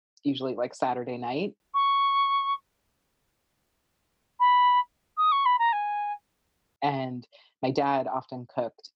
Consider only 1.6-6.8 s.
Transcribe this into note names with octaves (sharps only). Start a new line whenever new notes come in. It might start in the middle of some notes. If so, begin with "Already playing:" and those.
C#6
B5
D#6
C#6
B5
A#5
G#5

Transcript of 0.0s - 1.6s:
usually like Saturday night.